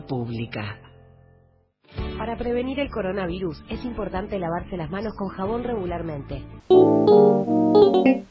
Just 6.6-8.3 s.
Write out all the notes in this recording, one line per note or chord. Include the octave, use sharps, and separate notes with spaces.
A2 E3 A3 D4 F#4 G4
D3 G3 A#3 G#4
A#2 F#3 A#3 D#4
G#4
G3 A#3 C#4 G4
F#4
C4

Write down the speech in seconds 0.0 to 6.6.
pública. Para prevenir el coronavirus es importante lavarse las manos con jabón regularmente.